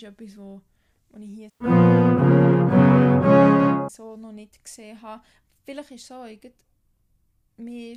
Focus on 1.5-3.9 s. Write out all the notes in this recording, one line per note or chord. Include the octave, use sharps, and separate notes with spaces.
A#2 F3 B3
C#3 F3 A#3
F#2 C#3 F#3 B3
C#3 F3 G#3 C#4